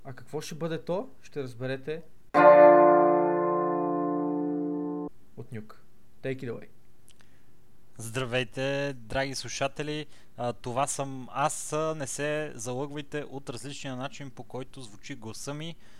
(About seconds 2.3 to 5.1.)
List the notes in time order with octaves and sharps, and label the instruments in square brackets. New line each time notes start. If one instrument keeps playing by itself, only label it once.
[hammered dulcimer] D3 F3 D4 F4